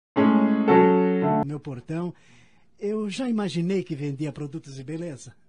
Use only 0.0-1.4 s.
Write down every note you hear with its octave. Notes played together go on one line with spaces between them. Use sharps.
A2 G#3 C#4 G#4
F#3 C#4 F#4 A4
D3 A3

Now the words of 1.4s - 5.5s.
meu portão, eu já imaginei que vendia produtos de beleza.